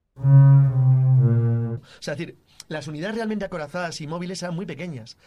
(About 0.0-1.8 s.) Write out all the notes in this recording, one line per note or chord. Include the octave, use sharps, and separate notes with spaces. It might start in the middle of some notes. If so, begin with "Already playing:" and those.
C#3
C3
A#2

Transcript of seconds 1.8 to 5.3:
O sea, es decir, las unidades realmente acorazadas y móviles eran muy pequeñas.